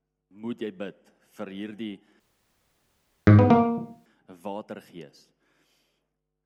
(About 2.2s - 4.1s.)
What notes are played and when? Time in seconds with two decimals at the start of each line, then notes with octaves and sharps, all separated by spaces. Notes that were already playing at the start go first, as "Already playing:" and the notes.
3.27 G#2
3.39 B3
3.50 A#3